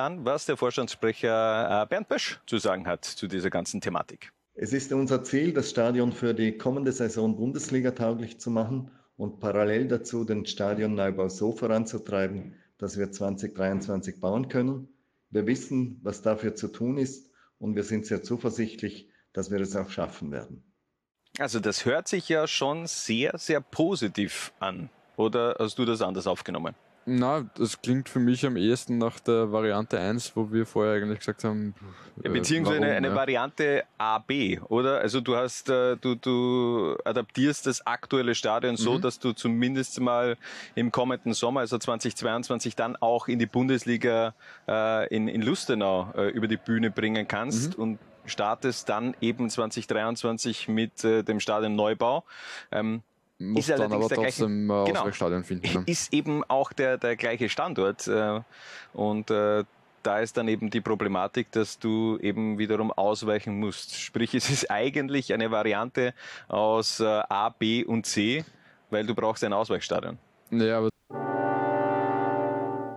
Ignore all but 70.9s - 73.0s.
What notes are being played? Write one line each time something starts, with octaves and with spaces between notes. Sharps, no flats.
A#2 C#3 D4 G4